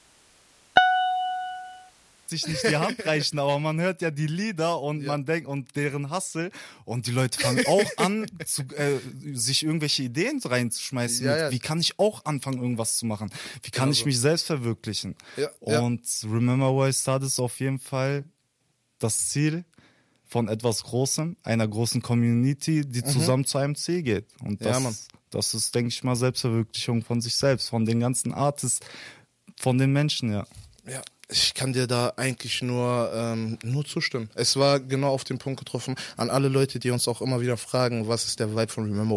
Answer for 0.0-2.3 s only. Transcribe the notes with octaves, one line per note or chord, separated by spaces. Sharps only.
F#5